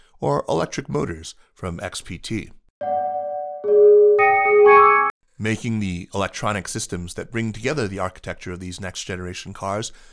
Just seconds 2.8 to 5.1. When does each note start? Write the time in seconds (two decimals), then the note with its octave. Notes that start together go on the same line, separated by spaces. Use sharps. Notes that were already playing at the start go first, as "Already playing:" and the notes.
2.81 D5 F#5
3.64 G#4 D5
4.18 G5 D#6 A#6 C#7 D#7
4.45 G#4
4.65 G#5 C#6 G#6 C#7 D#7
4.77 D6 E6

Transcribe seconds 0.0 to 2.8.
or electric motors from XPT.